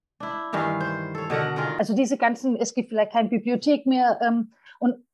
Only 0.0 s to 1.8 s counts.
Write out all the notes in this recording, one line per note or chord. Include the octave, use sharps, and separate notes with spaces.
D4 E4
G2 D#3 E3 F5
C5
A4 C#5
B2 D3 A#4 F#5
D#3 F4 G#4 A#4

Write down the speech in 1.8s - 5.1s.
Also diese ganzen, es gibt vielleicht keine Bibliothek mehr. Ähm, und